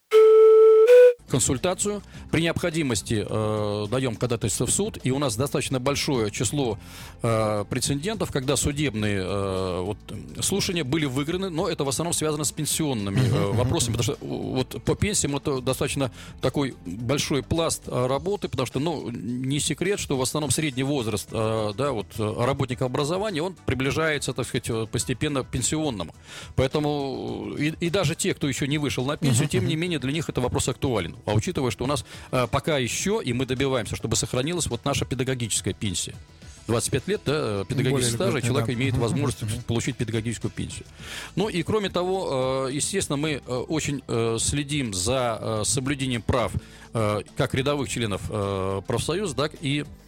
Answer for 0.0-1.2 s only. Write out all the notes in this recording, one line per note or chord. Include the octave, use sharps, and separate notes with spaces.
A4
B4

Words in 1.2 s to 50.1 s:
консультацию. При необходимости э, даем ходатайство в суд, и у нас достаточно большое число прецедентов, когда судебные вот, слушания были выиграны, но это в основном связано с пенсионными вопросами, потому что вот по пенсиям это достаточно такой большой пласт работы, потому что, ну, не секрет, что в основном средний возраст, да, вот работника образования, он приближается, так сказать, постепенно к пенсионному. Поэтому э, и, и даже те, кто еще не вышел на пенсию, тем не менее для них это вопрос актуален. А учитывая, что у нас э, пока еще, и мы добиваемся, чтобы сохранилась вот наша педагогическая пенсия. 25 лет да, педагогического Более стажа, человек да. имеет возможность получить педагогическую пенсию. Ну и кроме того, э, естественно, мы э, очень э, следим за э, соблюдением прав э, как рядовых членов э, профсоюза, так и